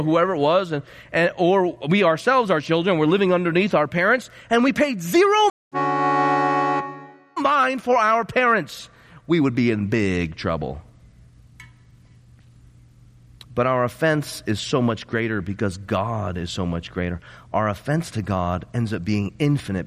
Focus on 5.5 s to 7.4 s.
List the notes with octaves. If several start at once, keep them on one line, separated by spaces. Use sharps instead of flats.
D3 C#4 F#4